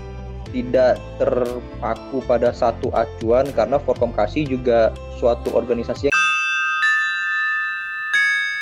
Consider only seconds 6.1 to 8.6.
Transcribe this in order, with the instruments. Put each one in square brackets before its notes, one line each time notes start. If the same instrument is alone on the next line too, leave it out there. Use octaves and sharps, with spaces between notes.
[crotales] D#6 F6 G6 E7
A6
G#6 C#7